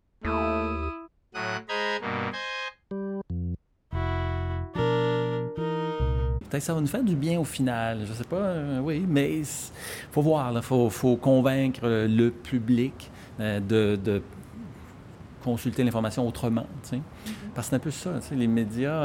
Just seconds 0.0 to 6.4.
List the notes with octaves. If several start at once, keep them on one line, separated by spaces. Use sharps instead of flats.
D#2 A3 E4 D#6
A2 F#3 D#6 F#6
G#3 C5 D#5 A#5 B5 G#6
G2 B2 A#3
C5 D#5 G#5
G3
F2
F1 E4 F#4
B2 F3 D4 A#4
E3 D#4 A#4
C2 A#2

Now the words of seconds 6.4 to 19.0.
peut-être ça va nous faire du bien au final. Je sais pas. euh, oui, mais il faut voir. Il faut, faut convaincre le public euh, de, de consulter l'information autrement. sais. Parce que c'est un peu ça, les médias,